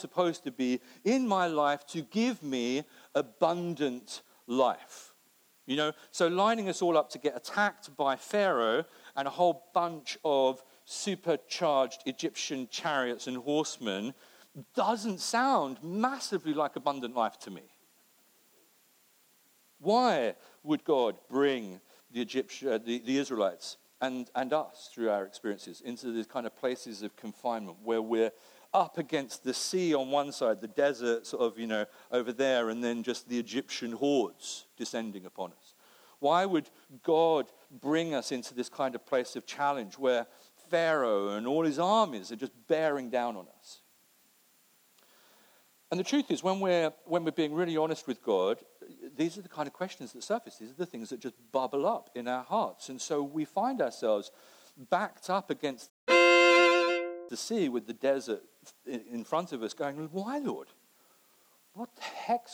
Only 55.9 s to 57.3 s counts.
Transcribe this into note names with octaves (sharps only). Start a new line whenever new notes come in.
F4 C5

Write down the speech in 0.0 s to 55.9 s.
supposed to be in my life to give me abundant life? You know, so lining us all up to get attacked by Pharaoh and a whole bunch of supercharged Egyptian chariots and horsemen doesn't sound massively like abundant life to me. Why would God bring the, Egyptian, uh, the, the Israelites and, and us through our experiences into these kind of places of confinement where we're up against the sea on one side, the desert sort of, you know, over there, and then just the Egyptian hordes descending upon us? Why would God bring us into this kind of place of challenge where Pharaoh and all his armies are just bearing down on us? And the truth is, when we're, when we're being really honest with God, these are the kind of questions that surface. These are the things that just bubble up in our hearts. And so we find ourselves backed up against